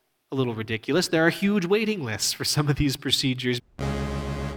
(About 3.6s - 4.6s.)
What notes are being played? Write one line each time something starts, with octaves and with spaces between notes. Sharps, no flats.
C#2 C#3 G#3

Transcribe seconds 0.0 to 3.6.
a little ridiculous. There are huge waiting lists for some of these procedures